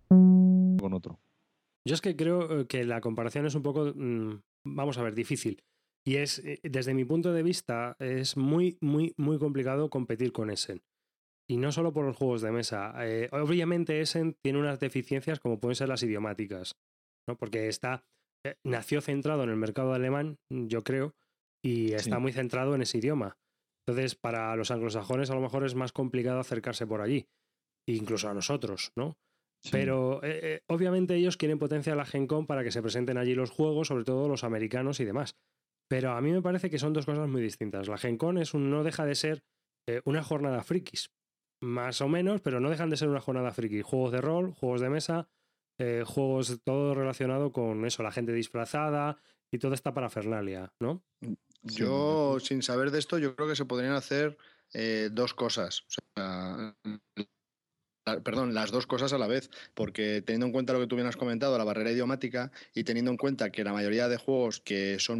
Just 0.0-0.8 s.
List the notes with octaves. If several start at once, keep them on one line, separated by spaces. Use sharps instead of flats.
F#3